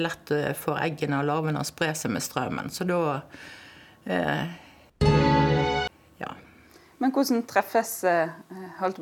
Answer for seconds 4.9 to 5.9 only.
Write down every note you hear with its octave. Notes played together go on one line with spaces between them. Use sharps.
D2 C#3 E3 C#4 G#4 B4 A5
F#5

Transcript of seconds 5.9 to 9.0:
ja. Men hvordan treffes holdt